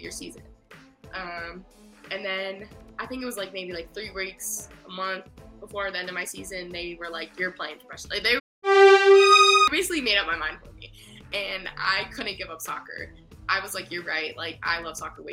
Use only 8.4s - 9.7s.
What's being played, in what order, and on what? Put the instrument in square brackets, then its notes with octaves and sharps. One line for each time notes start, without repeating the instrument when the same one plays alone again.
[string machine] G4
D#6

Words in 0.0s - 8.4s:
your season. Um, and then I think it was like maybe like three weeks, a month before the end of my season, they were like, "You're playing professionally." They